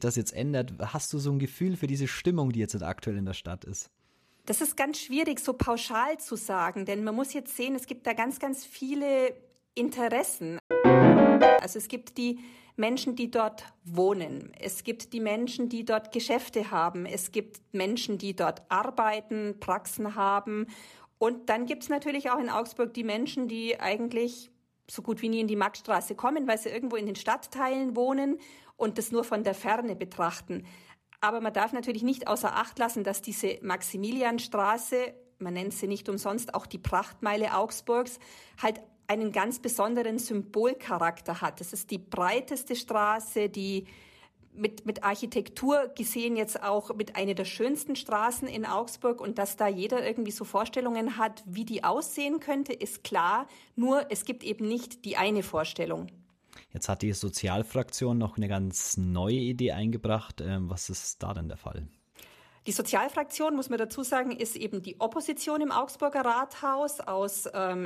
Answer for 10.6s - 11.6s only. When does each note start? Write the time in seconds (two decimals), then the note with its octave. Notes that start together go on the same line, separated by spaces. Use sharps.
10.71 B4
10.84 C3 F#4 B4 C5
11.01 D#3 F3 G#3 B3 C#4 E4
11.16 G#3 A#3 C#4 D4
11.41 B4 C5 D#5 F#5 G5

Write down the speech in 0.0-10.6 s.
das jetzt ändert? Hast du so ein Gefühl für diese Stimmung, die jetzt aktuell in der Stadt ist? Das ist ganz schwierig, so pauschal zu sagen, denn man muss jetzt sehen, es gibt da ganz, ganz viele Interessen.